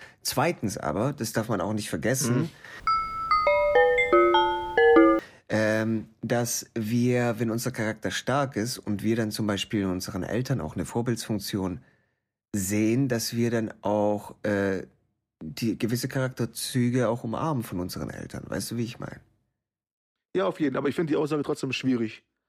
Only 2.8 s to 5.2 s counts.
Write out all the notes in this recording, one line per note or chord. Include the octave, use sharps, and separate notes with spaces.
E6
D#6
D5
B4
C7
F4
A5
A#4
E4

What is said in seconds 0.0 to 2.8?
Zweitens aber, das darf man auch nicht vergessen, Mhm.